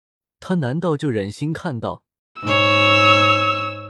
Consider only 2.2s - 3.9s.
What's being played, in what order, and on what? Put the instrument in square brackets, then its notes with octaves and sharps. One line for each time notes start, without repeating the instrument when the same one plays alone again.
[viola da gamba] G#2 C#5 [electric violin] E6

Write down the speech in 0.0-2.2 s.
他难道就忍心看到